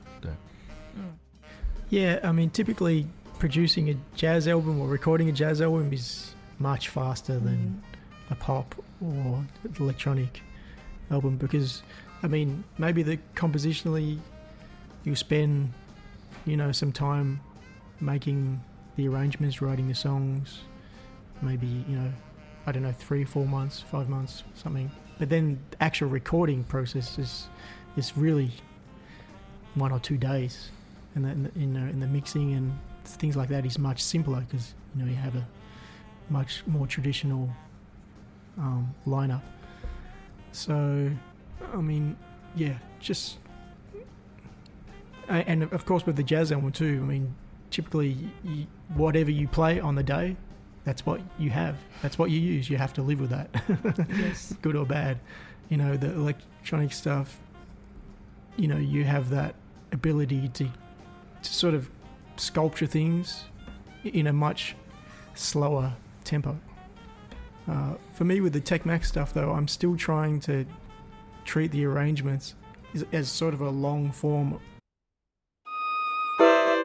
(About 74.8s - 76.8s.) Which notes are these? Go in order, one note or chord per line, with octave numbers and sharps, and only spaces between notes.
D#6
E4 G4 B4 C5 D5 E5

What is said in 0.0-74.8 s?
对。嗯 Yeah, I mean, typically producing a jazz album or recording a jazz album is much faster than a pop or electronic album because, I mean, maybe the compositionally you spend, you know, some time making the arrangements, writing the songs, maybe, you know, I don't know, three, four months, five months, something. But then the actual recording process is, is really one or two days and then you know, and the mixing and things like that is much simpler because you know you have a much more traditional um, lineup. So, I mean, yeah, just and of course with the jazz album too. I mean, typically you, whatever you play on the day, that's what you have. That's what you use. You have to live with that, Yes. good or bad. You know, the electronic stuff. You know, you have that ability to to sort of sculpture things in a much slower tempo. Uh, for me, with the Tech Max stuff, though, I'm still trying to treat the arrangements as, as sort of a long form